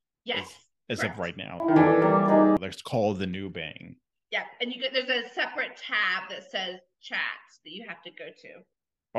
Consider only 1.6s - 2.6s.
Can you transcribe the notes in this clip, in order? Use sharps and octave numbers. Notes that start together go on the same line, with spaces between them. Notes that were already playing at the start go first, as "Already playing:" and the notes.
Already playing: E4
D#3
E3 A4 D5
G3 A#3
D#4 G#4 B4